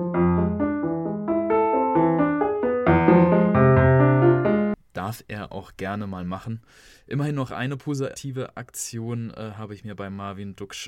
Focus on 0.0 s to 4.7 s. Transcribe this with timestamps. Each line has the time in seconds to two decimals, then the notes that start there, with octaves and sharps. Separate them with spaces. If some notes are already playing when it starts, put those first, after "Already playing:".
Already playing: F3
0.14 F2
0.38 G#3
0.60 D4
0.83 E3
1.05 G#3
1.28 E4
1.50 A4
1.73 C4
1.95 E3
2.19 D4
2.41 G#4
2.63 B3
2.87 E2
3.08 F3
3.32 G#3
3.54 C3
3.76 C3
4.00 D4
4.22 F4
4.45 G#3